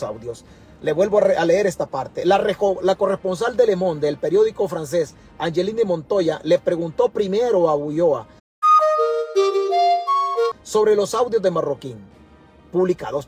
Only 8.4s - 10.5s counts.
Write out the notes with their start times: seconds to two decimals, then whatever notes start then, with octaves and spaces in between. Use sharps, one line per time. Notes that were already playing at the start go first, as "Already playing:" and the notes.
8.63 D#6
8.81 D#5
8.98 A#4
9.35 G4
9.53 G4
9.71 F5
10.07 C#6
10.37 A#4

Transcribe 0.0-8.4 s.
audios. Le vuelvo a, leer esta parte. La, corresponsal de Le Monde, del periódico francés, Angeline Montoya, le preguntó primero a Ulloa